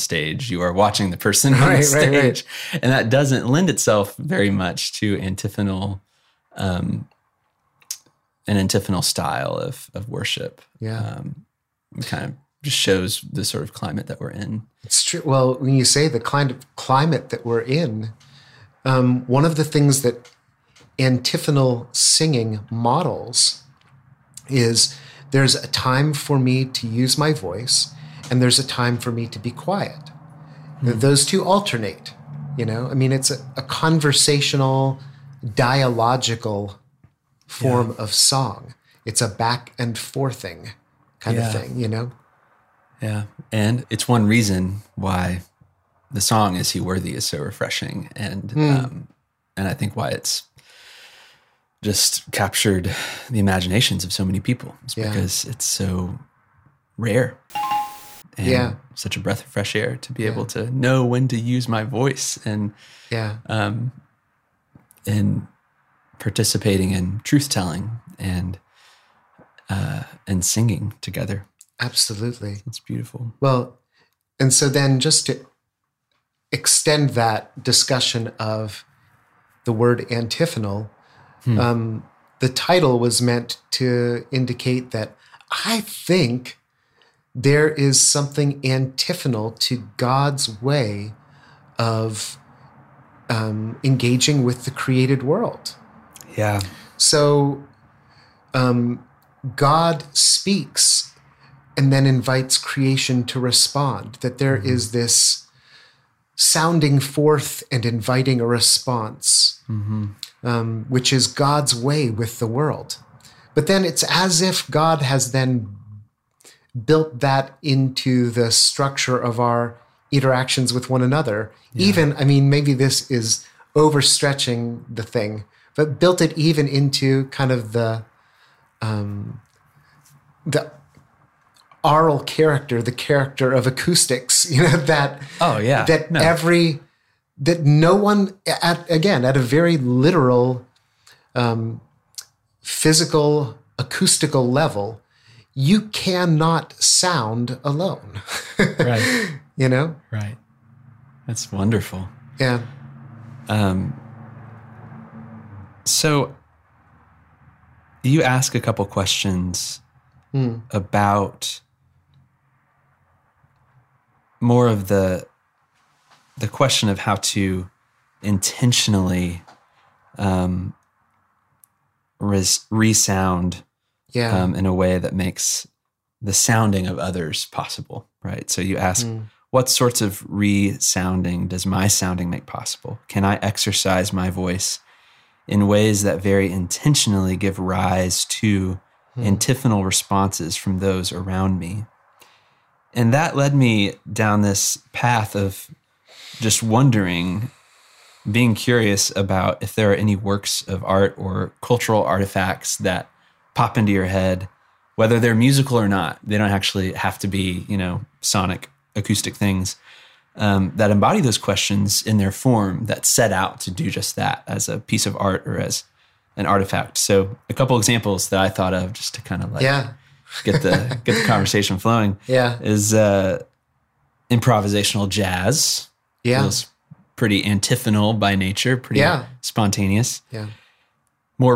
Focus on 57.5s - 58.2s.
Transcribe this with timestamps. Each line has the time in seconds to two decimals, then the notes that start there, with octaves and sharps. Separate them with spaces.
57.55 G#5
57.63 C6
57.71 G#5